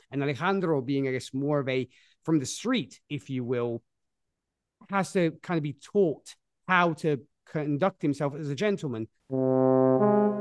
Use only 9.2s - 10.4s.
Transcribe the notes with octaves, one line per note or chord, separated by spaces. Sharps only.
C3
G#3